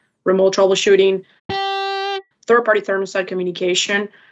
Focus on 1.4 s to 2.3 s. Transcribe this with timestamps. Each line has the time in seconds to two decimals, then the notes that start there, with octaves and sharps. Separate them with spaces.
1.50 G4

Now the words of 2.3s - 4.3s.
third-party thermostat communication,